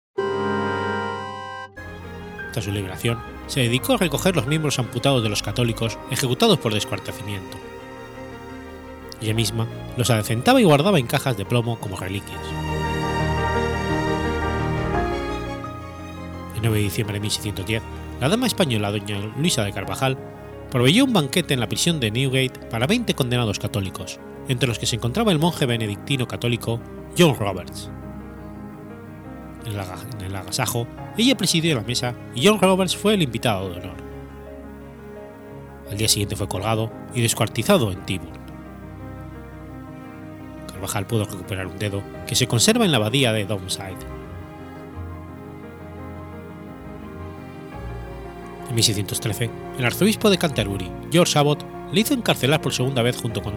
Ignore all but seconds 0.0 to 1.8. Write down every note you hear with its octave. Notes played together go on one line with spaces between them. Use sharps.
G2 C#3 G#3 G4 A#4 C5 G5 B5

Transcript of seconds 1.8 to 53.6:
su liberación, se dedicó a recoger los miembros amputados de los católicos ejecutados por descuartizamiento. Ella misma los adecentaba y guardaba en cajas de plomo como reliquias. El 9 de diciembre de 1610, la dama española doña Luisa de Carvajal proveyó un banquete en la prisión de Newgate para 20 condenados católicos, entre los que se encontraba el monje benedictino católico John Roberts. En el agasajo ella presidió la mesa y John Roberts fue el invitado de honor. Al día siguiente fue colgado y descuartizado en Tyburn. Carvajal pudo recuperar un dedo que se conserva en la abadía de Downside. 1613, el arzobispo de Canterbury, George Abbott, le hizo encarcelar por segunda vez junto con